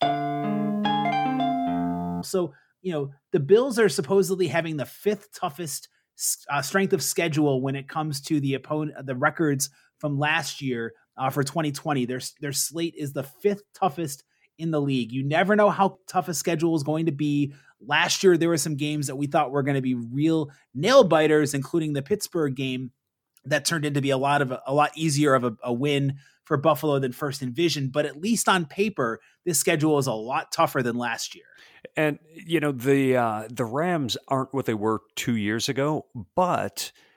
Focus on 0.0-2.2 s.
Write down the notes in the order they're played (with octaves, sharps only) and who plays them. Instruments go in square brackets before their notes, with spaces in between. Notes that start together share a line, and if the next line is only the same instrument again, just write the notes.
[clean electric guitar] D3 F5
G#3
D3 G#5
F5
G5
C4
F5
F2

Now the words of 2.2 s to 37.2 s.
So you know, the Bills are supposedly having the fifth toughest uh, strength of schedule when it comes to the opponent, the records from last year uh, for 2020. Their their slate is the fifth toughest in the league. You never know how tough a schedule is going to be. Last year, there were some games that we thought were going to be real nail biters, including the Pittsburgh game that turned into be a lot of a, lot easier of a, a win for Buffalo than first envisioned. But at least on paper, this schedule is a lot tougher than last year. And you know the uh, the Rams aren't what they were two years ago, but